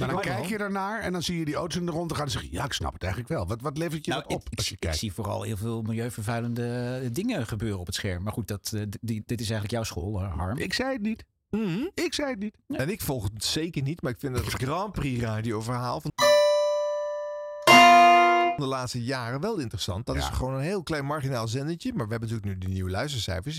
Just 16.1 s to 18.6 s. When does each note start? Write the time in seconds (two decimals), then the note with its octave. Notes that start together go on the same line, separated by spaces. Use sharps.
16.19 D5 B5
17.67 B3 F4 A#4 A5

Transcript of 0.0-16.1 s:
Maar dan kijk je ernaar en dan zie je die auto's in de rond gaan en zeg je... Ja, ik snap het eigenlijk wel. Wat, wat levert je Nou, dat op ik, ik, als je ik kijkt? zie vooral heel veel milieuvervuilende dingen gebeuren op het scherm. Maar goed, dat, eh, die, dit is eigenlijk jouw school, eh, Harm. Ik zei het niet. Ik zei het niet. En ik volg het zeker niet, maar ik vind het Grand Prix radio verhaal van